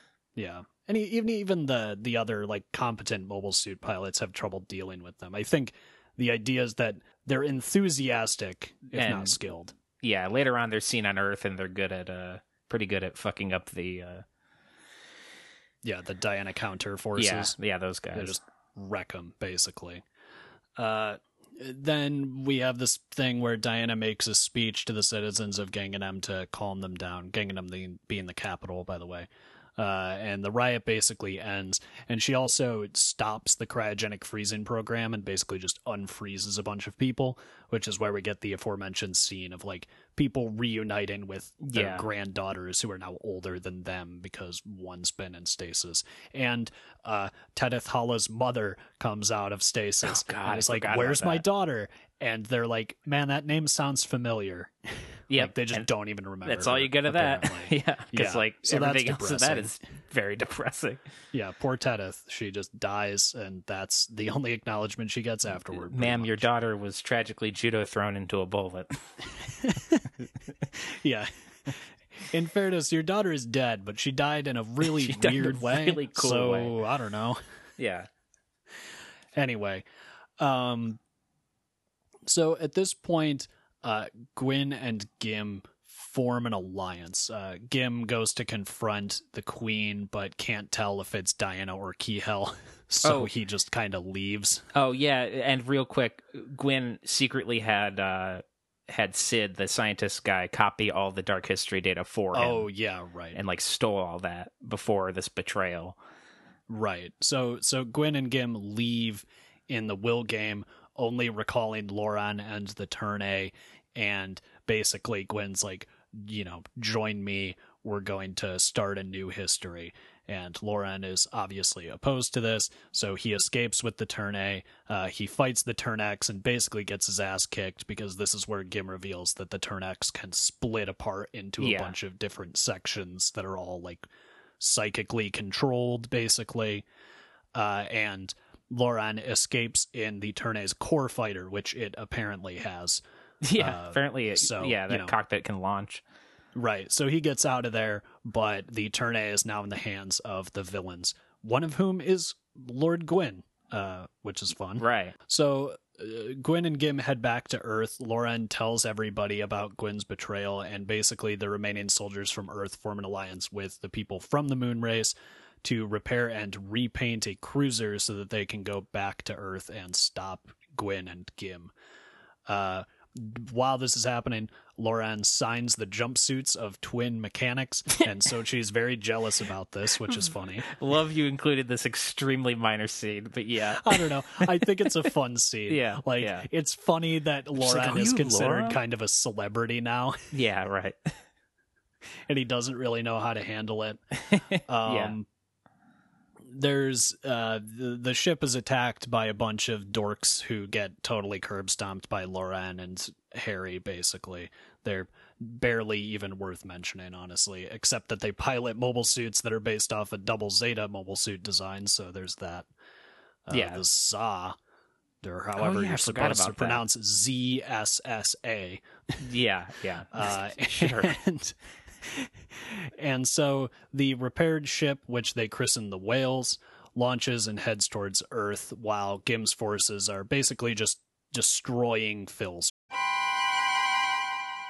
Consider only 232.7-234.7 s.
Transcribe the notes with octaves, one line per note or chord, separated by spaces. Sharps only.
G5 B5 C6 F#6